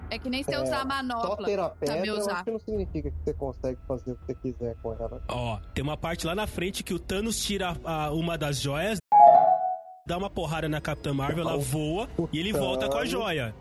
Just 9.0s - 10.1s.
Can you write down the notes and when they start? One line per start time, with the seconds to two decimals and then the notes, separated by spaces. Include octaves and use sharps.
9.12 G#5
9.20 F5
9.27 E5
9.35 F#5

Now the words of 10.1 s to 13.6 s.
dá uma porrada na Capitã Marvel, ela voa e ele volta com a joia.